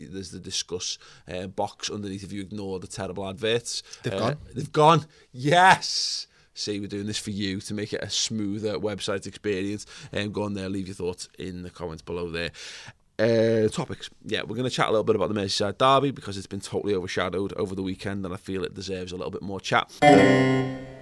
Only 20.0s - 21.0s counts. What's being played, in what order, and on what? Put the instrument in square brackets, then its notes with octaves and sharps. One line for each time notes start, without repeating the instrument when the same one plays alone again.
[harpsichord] D3
C#3
G2
C3